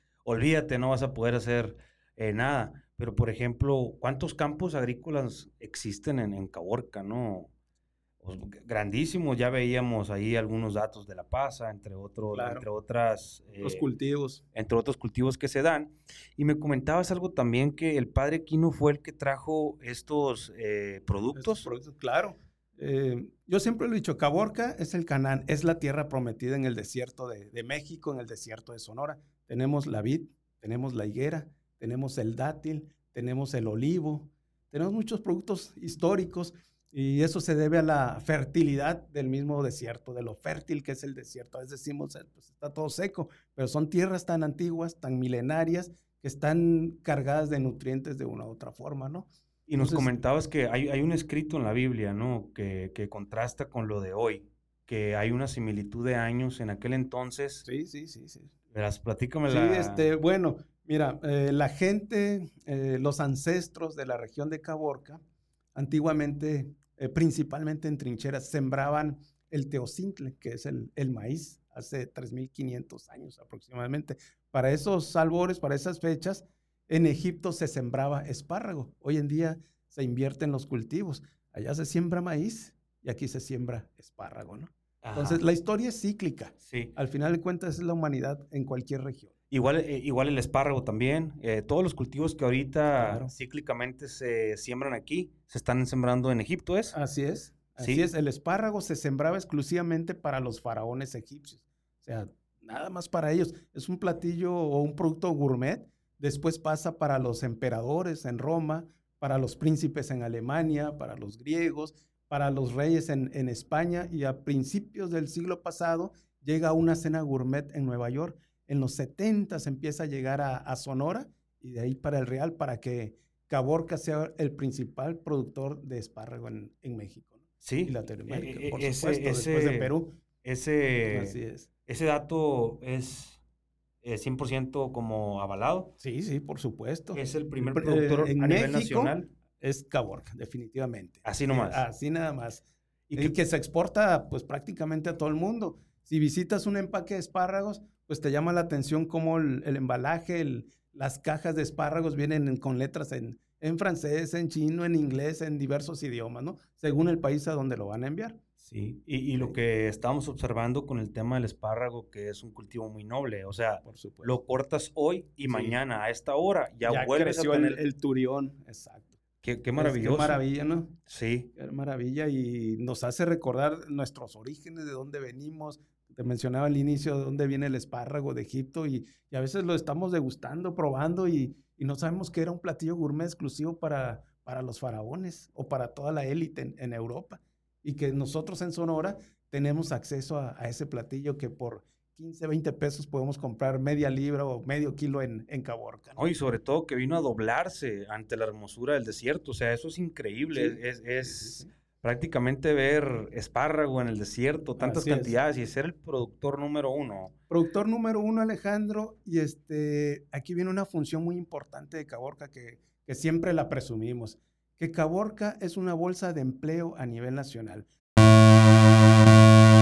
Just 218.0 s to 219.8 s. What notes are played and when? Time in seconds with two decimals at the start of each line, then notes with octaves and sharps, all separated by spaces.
218.17 A2
219.27 A2